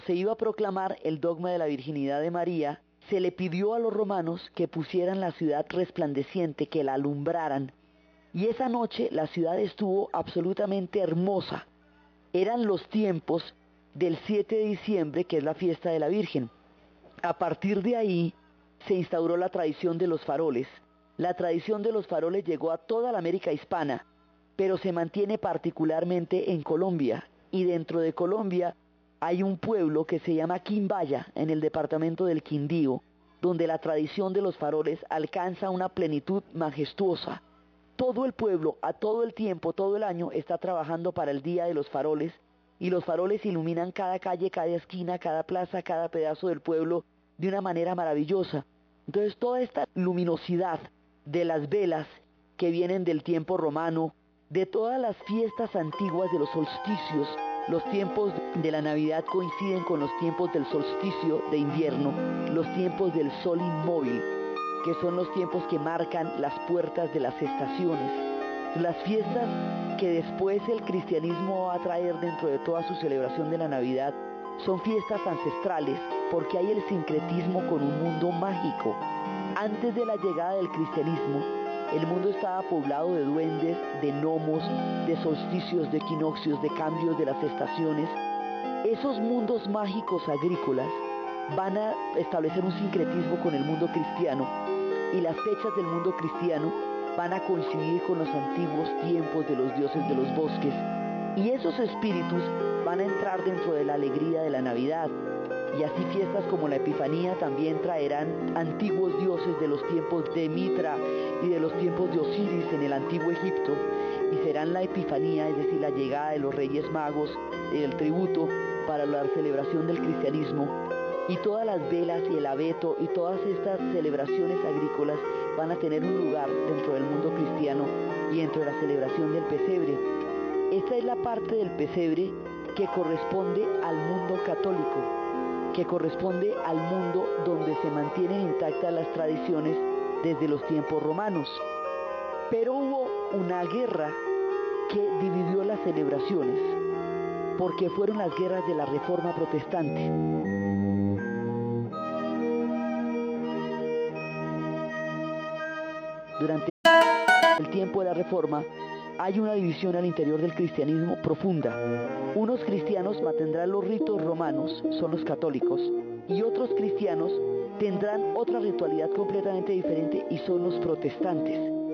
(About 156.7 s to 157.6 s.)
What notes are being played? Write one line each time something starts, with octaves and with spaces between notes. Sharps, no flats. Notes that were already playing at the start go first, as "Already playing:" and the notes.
E4
A#4
F#5
E4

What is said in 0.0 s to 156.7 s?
se iba a proclamar el dogma de la virginidad de María, se le pidió a los romanos que pusieran la ciudad resplandeciente, que la alumbraran. Y esa noche la ciudad estuvo absolutamente hermosa. Eran los tiempos del 7 de diciembre, que es la fiesta de la Virgen. A partir de ahí se instauró la tradición de los faroles. La tradición de los faroles llegó a toda la América hispana pero se mantiene particularmente en Colombia. Y dentro de Colombia hay un pueblo que se llama Quimbaya, en el departamento del Quindío, donde la tradición de los faroles alcanza una plenitud majestuosa. Todo el pueblo, a todo el tiempo, todo el año, está trabajando para el Día de los Faroles, y los faroles iluminan cada calle, cada esquina, cada plaza, cada pedazo del pueblo de una manera maravillosa. Entonces toda esta luminosidad de las velas que vienen del tiempo romano, de todas las fiestas antiguas de los solsticios, los tiempos de la Navidad coinciden con los tiempos del solsticio de invierno, los tiempos del sol inmóvil, que son los tiempos que marcan las puertas de las estaciones. Las fiestas que después el cristianismo va a traer dentro de toda su celebración de la Navidad son fiestas ancestrales porque hay el sincretismo con un mundo mágico. Antes de la llegada del cristianismo, el mundo estaba poblado de duendes, de gnomos, de solsticios, de equinoccios, de cambios de las estaciones. Esos mundos mágicos agrícolas van a establecer un sincretismo con el mundo cristiano y las fechas del mundo cristiano van a coincidir con los antiguos tiempos de los dioses de los bosques y esos espíritus van a entrar dentro de la alegría de la Navidad. Y así fiestas como la Epifanía también traerán antiguos dioses de los tiempos de Mitra y de los tiempos de Osiris en el antiguo Egipto y serán la Epifanía, es decir, la llegada de los Reyes Magos, el tributo para la celebración del cristianismo y todas las velas y el abeto y todas estas celebraciones agrícolas van a tener un lugar dentro del mundo cristiano y dentro de la celebración del pesebre. Esta es la parte del pesebre que corresponde al mundo católico, que corresponde al mundo donde se mantienen intactas las tradiciones desde los tiempos romanos. Pero hubo una guerra que dividió las celebraciones, porque fueron las guerras de la Reforma Protestante. Durante